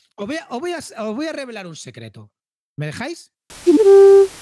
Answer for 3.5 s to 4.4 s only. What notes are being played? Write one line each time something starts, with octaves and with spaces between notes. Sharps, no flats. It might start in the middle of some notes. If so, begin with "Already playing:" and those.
F4
D4
A4
G4